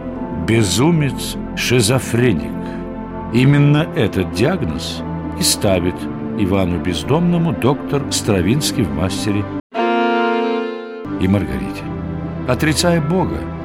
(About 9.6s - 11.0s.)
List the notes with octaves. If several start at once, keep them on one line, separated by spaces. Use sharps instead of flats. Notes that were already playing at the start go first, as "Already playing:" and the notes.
A#3 C4 F4 A4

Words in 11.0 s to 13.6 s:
и Маргарите». Отрицая Бога,